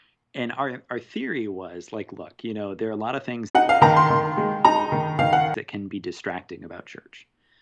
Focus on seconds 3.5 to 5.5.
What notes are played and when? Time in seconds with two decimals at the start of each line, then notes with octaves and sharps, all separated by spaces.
3.55 D#4 F#5
3.69 F5
3.82 D#3 A#5
3.97 C6
4.10 D#3
4.37 G#3
4.65 D#4 A#5
4.92 D#3
5.19 D#3 F5
5.33 F#5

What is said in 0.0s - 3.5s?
and our our theory was like, look, you know, there are a lot of things